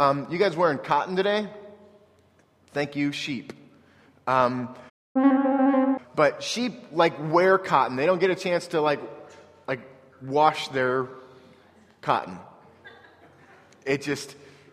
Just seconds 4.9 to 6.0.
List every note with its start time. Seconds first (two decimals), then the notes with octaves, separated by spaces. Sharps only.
5.15 C4
5.23 C#4
5.30 C4
5.37 C#4
5.45 C4
5.52 C#4
5.59 C4
5.66 C#4
5.73 C4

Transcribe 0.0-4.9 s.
um, you guys wearing cotton today? Thank you, sheep. Um,